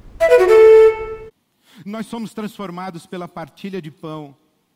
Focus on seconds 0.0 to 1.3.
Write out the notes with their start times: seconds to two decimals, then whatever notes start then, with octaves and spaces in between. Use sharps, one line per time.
0.21 E5
0.30 B4
0.39 F#4
0.48 A4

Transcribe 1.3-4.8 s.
nós somos transformados pela partilha de pão